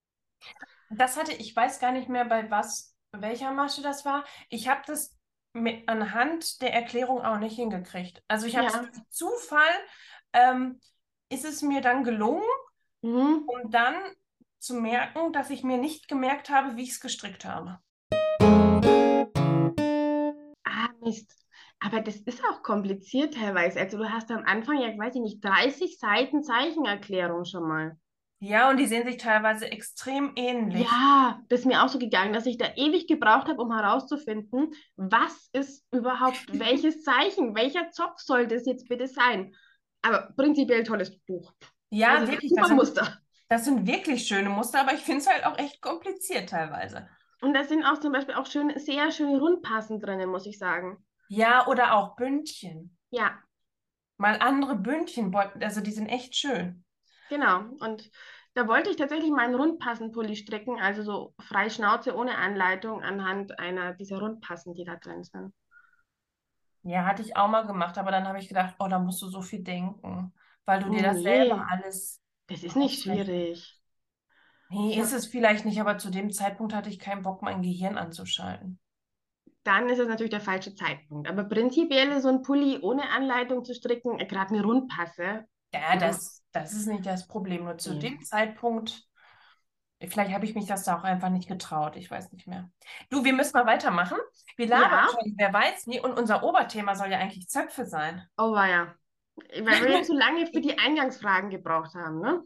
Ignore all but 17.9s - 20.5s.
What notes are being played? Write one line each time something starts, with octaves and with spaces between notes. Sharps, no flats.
D#5
F2 G#3 A3 G#5
A#3 C#4 G#4
C#3 E3
D4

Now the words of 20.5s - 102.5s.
Ah, Mist. Aber das ist auch kompliziert teilweise. Also du hast am Anfang, ja, weiß ich nicht, 30 Seiten Zeichenerklärung schon mal. Ja, und die sehen sich teilweise extrem ähnlich. Ja, das ist mir auch so gegangen, dass ich da ewig gebraucht habe, um herauszufinden, was ist überhaupt welches Zeichen, welcher Zopf soll das jetzt bitte sein? Aber prinzipiell tolles Buch. Ja, Also wirklich, super das Muster. Das sind wirklich schöne Muster, aber ich finde es halt auch echt kompliziert teilweise. Und da sind auch zum Beispiel auch schön, sehr schöne Rundpassen drinnen, muss ich sagen. Ja, oder auch Bündchen. Ja, Mal andere Bündchen, also die sind echt schön. genau. Und da wollte ich tatsächlich mal einen Rundpassenpulli stricken, also so frei Schnauze ohne Anleitung anhand einer dieser Rundpassen, die da drin sind. Ja, hatte ich auch mal gemacht, aber dann habe ich gedacht, oh, da musst du so viel denken, weil du dir das Nee. selber alles Das ist nicht schwierig. Nee, ist es vielleicht nicht, aber zu dem Zeitpunkt hatte ich keinen Bock, mein Gehirn anzuschalten. Dann ist es natürlich der falsche Zeitpunkt. Aber prinzipiell so ein Pulli ohne Anleitung zu stricken, äh, gerade eine Rundpasse. Ja, Mhm. das, das ist nicht das Problem. Nur zu Nee. dem Zeitpunkt, vielleicht habe ich mich das da auch einfach nicht getraut. Ich weiß nicht mehr. Du, wir müssen mal weitermachen. Wir labern Ja. schon, wer weiß nie. Und unser Oberthema soll ja eigentlich Zöpfe sein. Oh, war ja. Weil wir jetzt so lange für die Eingangsfragen gebraucht haben, ne?